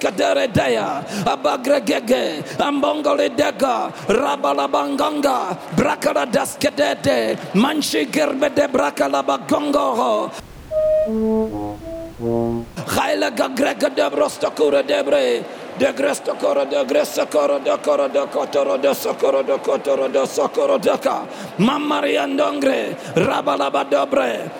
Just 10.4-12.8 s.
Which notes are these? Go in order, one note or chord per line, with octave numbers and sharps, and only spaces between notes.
D#5
A3
G#2
E4
A#2